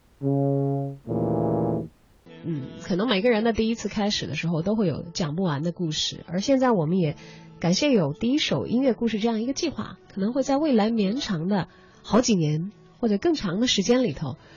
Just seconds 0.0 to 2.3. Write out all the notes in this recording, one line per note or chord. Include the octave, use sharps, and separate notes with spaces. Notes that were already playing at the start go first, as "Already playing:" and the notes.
C#3
D#2 A#2 C#3 E3 A3